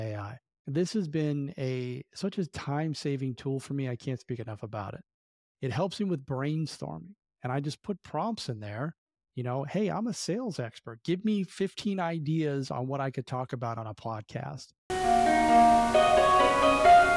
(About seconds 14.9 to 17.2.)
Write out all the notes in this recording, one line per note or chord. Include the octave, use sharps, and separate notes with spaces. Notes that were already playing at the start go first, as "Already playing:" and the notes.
Already playing: F#4
A#3
D#4
A#3
F#4
F#4 D#5
F#4 C#5
C#4 B4
C#4 D#5
F#4 F5